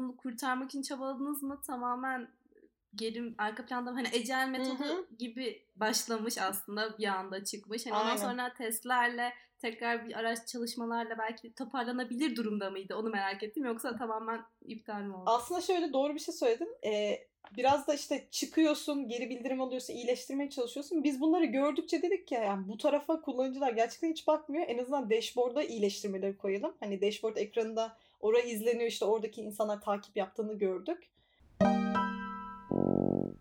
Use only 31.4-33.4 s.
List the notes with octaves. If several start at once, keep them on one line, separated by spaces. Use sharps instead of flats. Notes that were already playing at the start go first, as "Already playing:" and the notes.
G3 A#3 D#5 G5
B5 E6 G6
F#1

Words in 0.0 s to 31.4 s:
Bunu kurtarmak için çabaladınız mı? Tamamen geri arka planda hani ecel metodu Hı hı. gibi başlamış aslında bir anda çıkmış. Hani ondan sonra testlerle tekrar bir araç çalışmalarla belki toparlanabilir durumda mıydı? Onu merak ettim. Yoksa tamamen iptal mi oldu? Aslında şöyle doğru bir şey söyledin. Ee, biraz da işte çıkıyorsun, geri bildirim alıyorsun, iyileştirmeye çalışıyorsun. Biz bunları gördükçe dedik ki yani bu tarafa kullanıcılar gerçekten hiç bakmıyor. En azından dashboard'a iyileştirmeleri koyalım. Hani dashboard ekranında oraya izleniyor işte oradaki insanlar takip yaptığını gördük.